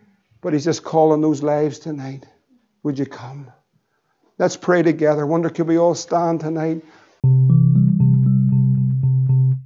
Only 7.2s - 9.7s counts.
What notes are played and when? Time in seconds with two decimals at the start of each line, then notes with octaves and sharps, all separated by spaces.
7.24 C3
7.50 E3
7.76 G3
8.00 C3
8.26 G3
8.52 C3
8.78 C3
9.04 C3
9.29 C3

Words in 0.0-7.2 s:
But He's just calling those lives tonight. Would you come? Let's pray together. Wonder could we all stand tonight?